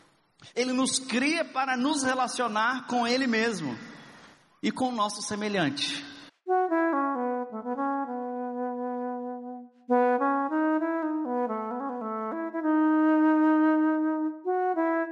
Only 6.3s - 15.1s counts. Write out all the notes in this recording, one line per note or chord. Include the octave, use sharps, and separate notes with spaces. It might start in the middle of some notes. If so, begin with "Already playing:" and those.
F#4
E4
C#4
B3
A3
B3
C#4
B3
B3
C#4
D#4
E4
D#4
B3
A3
B3
C#4
B3
A3
E4
E4
D#4
F#4
E4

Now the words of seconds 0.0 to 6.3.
Ele nos cria para nos relacionar com Ele mesmo e com o nosso semelhante.